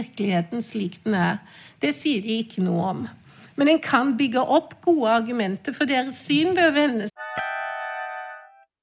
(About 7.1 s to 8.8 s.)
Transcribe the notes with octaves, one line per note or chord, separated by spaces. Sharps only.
D#5 F#5 A5
E5 G5